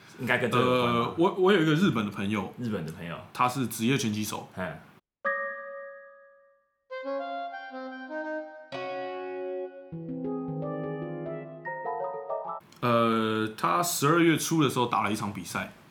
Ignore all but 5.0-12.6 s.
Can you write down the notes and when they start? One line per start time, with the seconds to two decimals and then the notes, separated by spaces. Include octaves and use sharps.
5.25 C#5 D6 D#6 G#6 A#6
6.92 C5
7.05 C#4
7.19 F5
7.52 G5
7.72 C4
7.91 G5
8.09 D#4
8.23 D#4
8.72 C#4 F#4
9.92 E3
10.09 C4
10.24 G#4
10.48 D#3
10.62 D5
10.83 G#4
11.02 F4
11.26 E5
11.65 C5 A#5 A#6
11.85 A4 A#4 F5 F#5 A5 B5
12.00 C#5 A#5 D#6
12.14 A4
12.29 C#5 D#5 E5 G5 A#5 D6
12.45 G#5 A5 B5 D6 E6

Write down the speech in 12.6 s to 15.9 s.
呃，他十二月初的时候打了一场比赛，